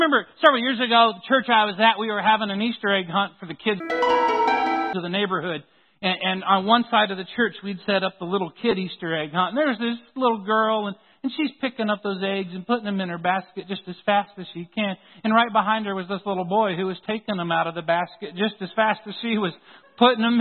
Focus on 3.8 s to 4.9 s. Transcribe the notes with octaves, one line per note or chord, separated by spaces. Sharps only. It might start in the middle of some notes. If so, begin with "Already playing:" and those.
Already playing: E4
B4 E5
B5
E4 A#5
A4 A#5
E4 G5
E4